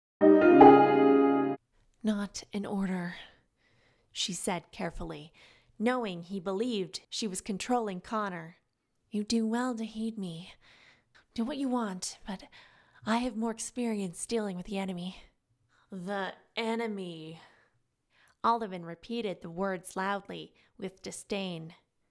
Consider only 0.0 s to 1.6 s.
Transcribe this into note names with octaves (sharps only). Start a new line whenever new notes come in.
G3 D#4
F4
C#3
G#4